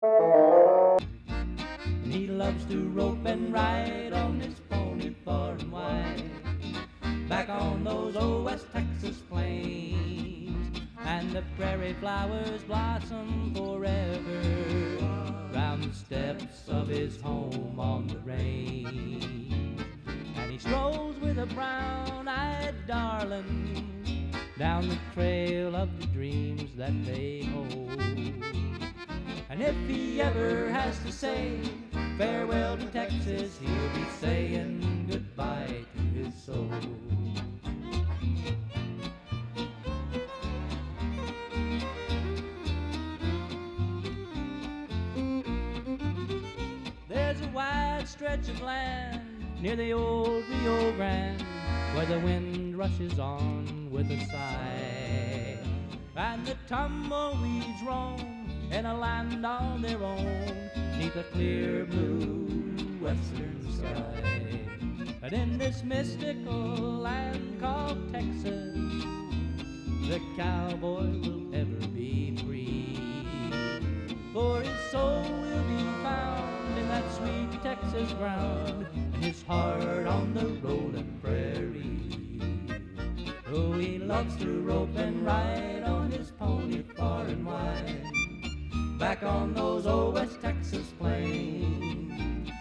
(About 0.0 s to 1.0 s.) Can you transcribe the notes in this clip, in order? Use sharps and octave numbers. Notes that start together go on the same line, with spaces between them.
A3
E3
D#3
F3
F#3